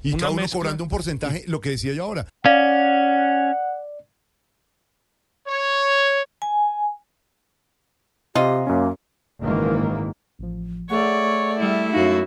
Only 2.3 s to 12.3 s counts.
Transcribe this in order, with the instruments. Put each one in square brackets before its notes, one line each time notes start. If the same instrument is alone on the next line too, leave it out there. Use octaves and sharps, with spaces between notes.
[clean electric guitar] C#4 [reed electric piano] D5 [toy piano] F5 [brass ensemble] F#5
[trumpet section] C#5
[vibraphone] G#5
[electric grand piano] C3 [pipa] F4 D#5 [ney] G4
[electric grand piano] F#2 C#4 [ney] A#3
[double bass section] F#1 G#2 D#3 E3 A#3
[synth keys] A1 F3
[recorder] A3 [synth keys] G#4 F#5 [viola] C#5 D5
[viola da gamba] G3 [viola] E4
[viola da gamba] F#2 F#4 [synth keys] D#4 F5 A#6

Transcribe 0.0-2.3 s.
cada uno mezcla. cobrando un porcentaje, lo que decía yo ahora.